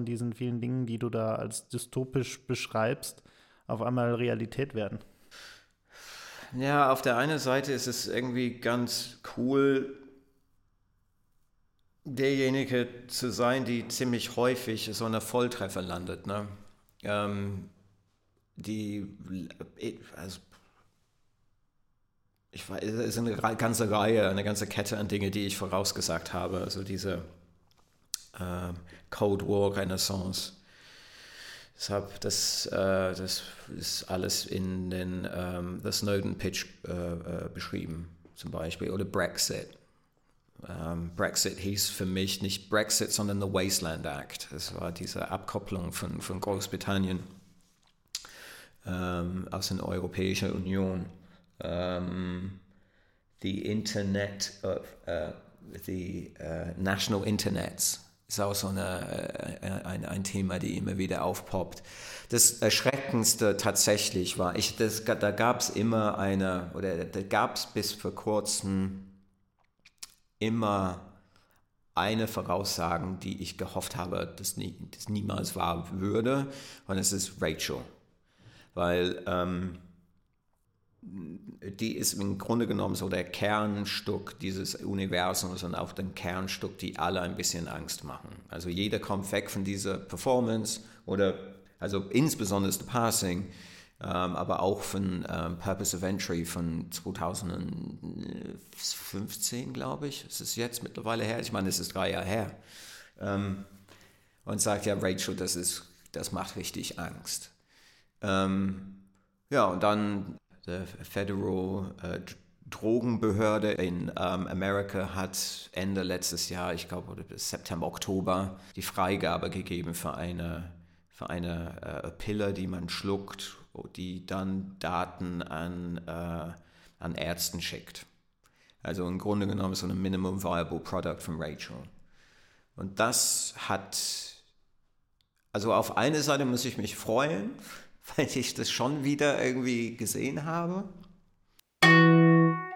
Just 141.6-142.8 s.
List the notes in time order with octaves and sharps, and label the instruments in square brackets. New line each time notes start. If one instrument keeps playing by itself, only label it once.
[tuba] E3 [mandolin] F#4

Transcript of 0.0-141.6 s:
diesen vielen Dingen, die du da als dystopisch beschreibst, auf einmal Realität werden? Ja, auf der einen Seite ist es irgendwie ganz cool, derjenige zu sein, die ziemlich häufig so eine Volltreffer landet. Ne? Ähm, die, also, ich weiß, es ist eine ganze Reihe, eine ganze Kette an Dingen, die ich vorausgesagt habe. Also diese äh, Cold War Renaissance Deshalb, das, äh, das ist alles in den ähm, The Snowden Pitch äh, äh, beschrieben, zum Beispiel, oder Brexit. Ähm, Brexit hieß für mich nicht Brexit, sondern the Wasteland Act. Das war diese Abkopplung von, von Großbritannien ähm, aus der Europäischen Union. Ähm, the Internet of uh, the uh, National Internets ist auch so eine, äh, ein, ein Thema, die immer wieder aufpoppt. Das Erschreckendste tatsächlich war, ich, das, da gab es immer eine, oder da gab es bis vor kurzem immer eine Voraussagen, die ich gehofft habe, dass, nie, dass niemals wahr würde. Und es ist Rachel. Weil ähm, die ist im Grunde genommen so der Kernstück dieses Universums und auch den Kernstück, die alle ein bisschen Angst machen. Also jeder kommt weg von dieser Performance oder also insbesondere das Passing, ähm, aber auch von ähm, Purpose of Entry von 2015, glaube ich. Es ist jetzt mittlerweile her. Ich meine, es ist drei Jahre her. Ähm, und sagt ja, Rachel, das ist, das macht richtig Angst. Ähm, ja, und dann der Federal äh, Drogenbehörde in ähm, Amerika hat Ende letztes Jahr, ich glaube bis September, Oktober, die Freigabe gegeben für eine, für eine äh, Pille, die man schluckt, die dann Daten an, äh, an Ärzten schickt. Also im Grunde genommen so ein Minimum Viable Product von Rachel. Und das hat, also auf eine Seite muss ich mich freuen, weil ich das schon wieder irgendwie gesehen habe.